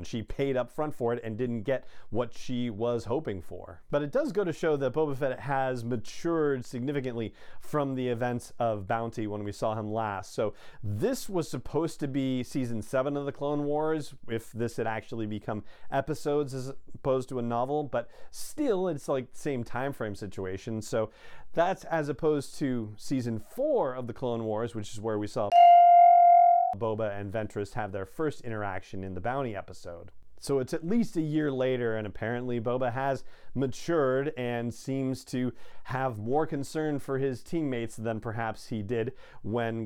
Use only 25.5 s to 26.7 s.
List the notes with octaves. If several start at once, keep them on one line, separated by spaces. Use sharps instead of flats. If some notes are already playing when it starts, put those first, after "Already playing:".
F5 F#5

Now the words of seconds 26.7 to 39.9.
Boba and Ventress have their first interaction in the bounty episode. So it's at least a year later, and apparently Boba has matured and seems to have more concern for his teammates than perhaps he did when